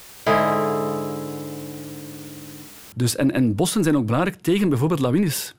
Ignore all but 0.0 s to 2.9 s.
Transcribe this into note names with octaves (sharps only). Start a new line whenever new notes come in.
G#2 D3 E4 G#4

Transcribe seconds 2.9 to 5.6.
Dus, en, en bossen zijn ook belangrijk tegen bijvoorbeeld lawines.